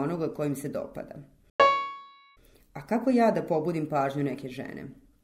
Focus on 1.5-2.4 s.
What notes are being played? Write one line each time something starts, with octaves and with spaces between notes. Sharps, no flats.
C#5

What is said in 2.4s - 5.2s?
A kako ja da pobudim pažnju neke žene?